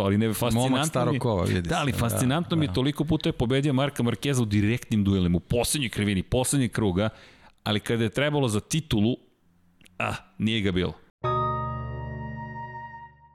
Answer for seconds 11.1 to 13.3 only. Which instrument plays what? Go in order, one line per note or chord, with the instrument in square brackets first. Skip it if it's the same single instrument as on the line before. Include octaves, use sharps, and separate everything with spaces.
[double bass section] D2 [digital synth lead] B2 [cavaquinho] C#5 D#6 [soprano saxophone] A#5